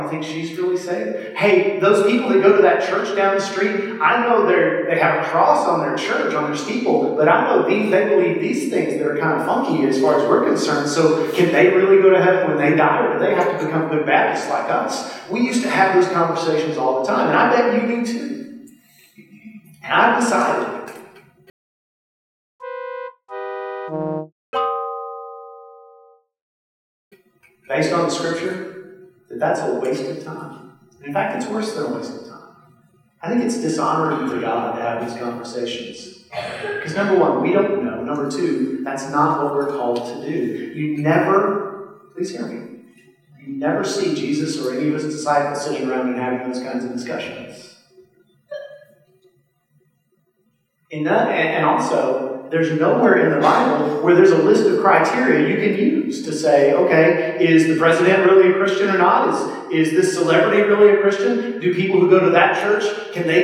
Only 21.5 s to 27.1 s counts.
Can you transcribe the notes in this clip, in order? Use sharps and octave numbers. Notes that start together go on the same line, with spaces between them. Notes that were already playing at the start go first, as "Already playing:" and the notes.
B4 C5
G4 B4 D#5
D#3 F3
A#4 C#5 G5 C6 D#6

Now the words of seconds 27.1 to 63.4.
based on the scripture, that that's a waste of time. In fact, it's worse than a waste of time. I think it's dishonoring to God to have these conversations. Because number one, we don't know. Number two, that's not what we're called to do. You never, please hear me, you never see Jesus or any of his disciples sitting around and having those kinds of discussions. In that, uh, and also, there's nowhere in the Bible where there's a list of criteria you can use to say, okay, is the president really a Christian or not? Is, is this celebrity really a Christian? Do people who go to that church, can they